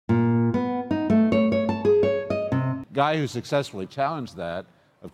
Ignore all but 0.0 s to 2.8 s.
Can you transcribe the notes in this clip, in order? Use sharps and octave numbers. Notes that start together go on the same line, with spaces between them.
A#2
B3
D#4
A3
C#5
C#5
A5
G#4
C#5
D#5
C3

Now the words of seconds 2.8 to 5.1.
guy who successfully challenged that, of